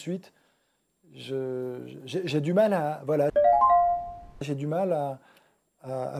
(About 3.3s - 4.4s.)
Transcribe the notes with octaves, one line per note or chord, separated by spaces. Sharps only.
D5
F5
G#5
C6
F5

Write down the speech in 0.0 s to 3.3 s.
suite. J'ai du mal à, voilà,